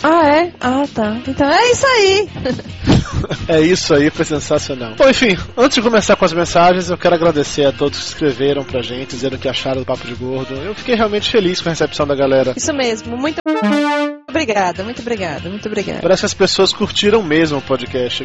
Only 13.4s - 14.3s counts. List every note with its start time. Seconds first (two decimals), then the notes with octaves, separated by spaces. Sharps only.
13.46 D#4
13.54 A4
13.62 G#3
13.70 D4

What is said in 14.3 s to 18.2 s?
obrigada, muito obrigada, muito obrigada. Parece que as pessoas curtiram mesmo o podcast,